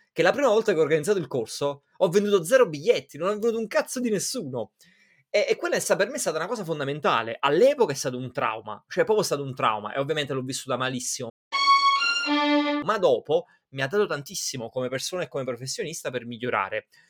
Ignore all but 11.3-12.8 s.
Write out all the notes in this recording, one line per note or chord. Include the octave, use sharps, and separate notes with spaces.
C#6
F6
D4